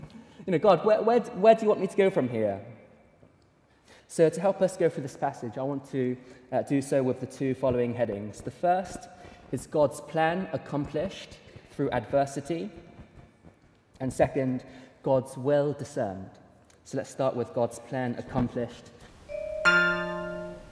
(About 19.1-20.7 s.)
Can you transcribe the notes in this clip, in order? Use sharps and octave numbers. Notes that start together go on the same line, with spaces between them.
D5 D#5
F3 F6 A6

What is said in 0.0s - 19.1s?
you know, God, where, where, where do you want me to go from here? So, to help us go through this passage, I want to uh, do so with the two following headings. The first is God's plan accomplished through adversity, and second, God's will discerned. So, let's start with God's plan accomplished